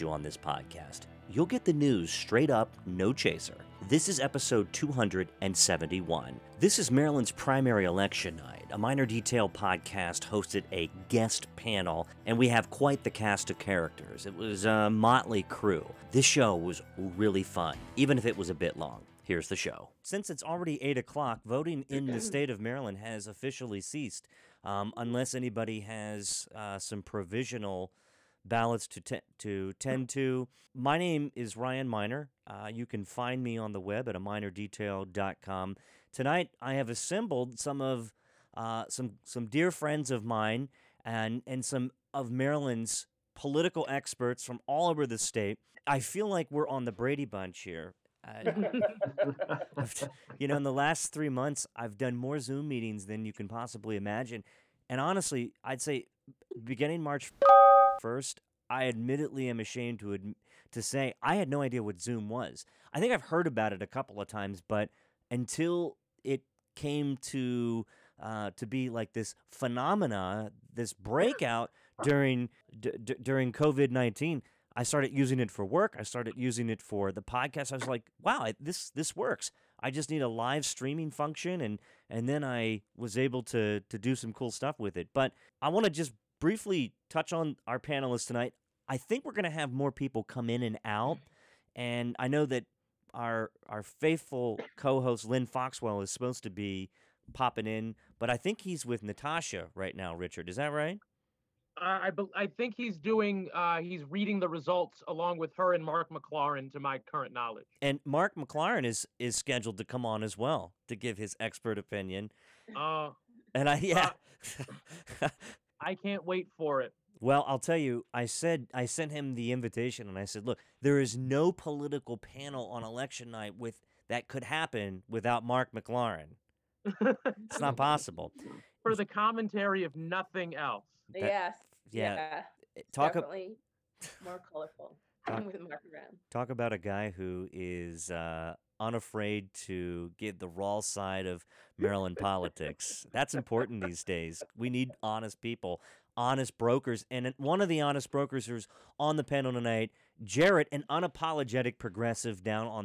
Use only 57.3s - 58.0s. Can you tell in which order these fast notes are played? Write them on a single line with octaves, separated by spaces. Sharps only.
C#5 D#6 G5